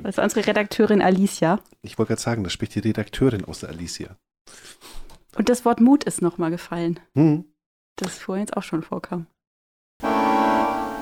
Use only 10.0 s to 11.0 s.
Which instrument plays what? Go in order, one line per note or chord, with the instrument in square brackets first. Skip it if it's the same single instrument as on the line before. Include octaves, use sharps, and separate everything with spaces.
[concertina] A3 A#3 C#4 D4 E4 G5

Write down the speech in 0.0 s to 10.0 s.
Das ist unsere Redakteurin Alicia. Ich wollte gerade sagen, da spricht die Redakteurin aus der Alicia. Und das Wort Mut ist nochmal gefallen. Hm das vorhin jetzt auch schon vorkam.